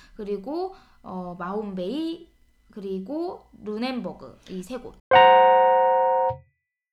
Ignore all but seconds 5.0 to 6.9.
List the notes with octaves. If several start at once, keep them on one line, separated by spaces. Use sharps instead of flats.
C5 F#5 A#5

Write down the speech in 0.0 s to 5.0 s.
그리고 어, 마홈베이 그리고 루넨버그 이 세 곳.